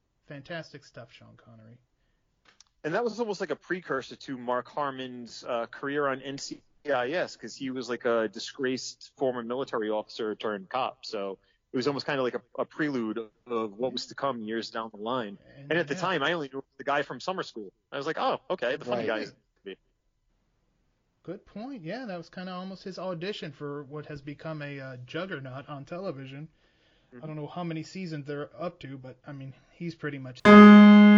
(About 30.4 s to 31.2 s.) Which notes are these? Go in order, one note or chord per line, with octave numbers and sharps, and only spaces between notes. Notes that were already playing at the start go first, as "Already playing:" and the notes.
G#3